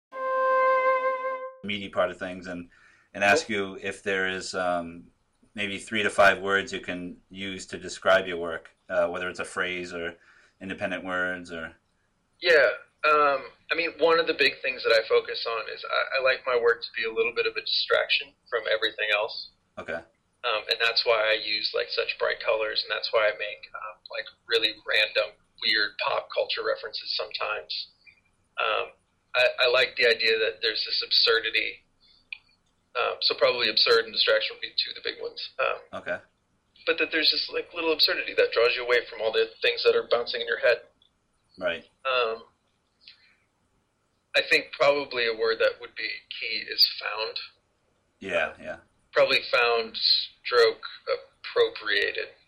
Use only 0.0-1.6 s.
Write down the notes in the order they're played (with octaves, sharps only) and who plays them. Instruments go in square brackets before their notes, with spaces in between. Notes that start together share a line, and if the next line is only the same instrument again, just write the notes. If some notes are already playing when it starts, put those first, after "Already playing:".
[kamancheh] C5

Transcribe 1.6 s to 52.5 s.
meaty part of things and and ask you if there is um, maybe three to five words you can use to describe your work, uh, whether it's a phrase or independent words or Yeah, um, I mean, one of the big things that I focus on is I, I like my work to be a little bit of a distraction from everything else. okay. um, and that's why I use like such bright colors, and that's why I make um, like really random, weird pop culture references sometimes. Um, I, I like the idea that there's this absurdity. Um, so probably absurd and distraction would be two of the big ones. Um, Okay. but that there's this like little absurdity that draws you away from all the things that are bouncing in your head. Right. Um, I think probably a word that would be key is found. Yeah. Yeah. probably found stroke appropriated.